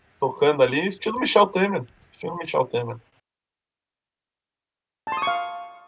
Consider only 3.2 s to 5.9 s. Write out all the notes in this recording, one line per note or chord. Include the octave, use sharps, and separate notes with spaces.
A5
C6
D#6
C#6
F5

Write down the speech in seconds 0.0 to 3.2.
tocando ali, estilo Michel Temer. Estilo Michel Temer.